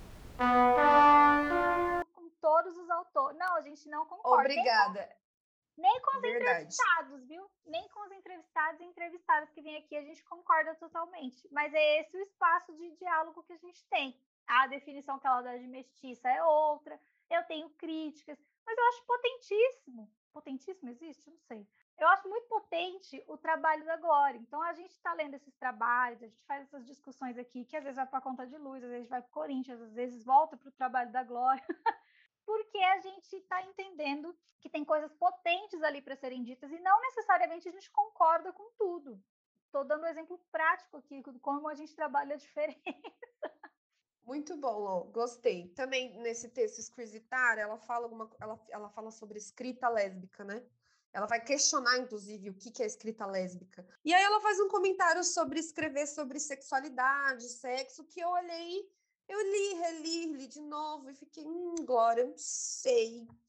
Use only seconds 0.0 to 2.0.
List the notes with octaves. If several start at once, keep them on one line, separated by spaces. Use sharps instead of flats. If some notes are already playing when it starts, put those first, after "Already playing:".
B3
D4
F4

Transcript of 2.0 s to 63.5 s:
com todos os autores. Não, a gente não concorda. Obrigada. Nem com, nem com os Verdade. entrevistados, viu? Nem com os entrevistados e entrevistadas que vêm aqui a gente concorda totalmente. Mas é esse o espaço de diálogo que a gente tem. A definição que ela dá de mestiça é outra. Eu tenho críticas, mas eu acho potentíssimo. Potentíssimo existe? Não sei eu acho muito potente o trabalho da Glória. Então, a gente está lendo esses trabalhos, a gente faz essas discussões aqui, que às vezes vai para a conta de luz, às vezes vai para o Corinthians, às vezes volta para o trabalho da Glória, porque a gente está entendendo que tem coisas potentes ali para serem ditas e não necessariamente a gente concorda com tudo. Estou dando um exemplo prático aqui, como a gente trabalha diferente. Muito bom, Lô. gostei. Também nesse texto esquisitar, ela fala alguma, ela, ela fala sobre escrita lésbica, né? Ela vai questionar, inclusive, o que é escrita lésbica. E aí ela faz um comentário sobre escrever sobre sexualidade, sexo, que eu olhei, eu li, reli, li de novo e fiquei, hum, Glória, não sei.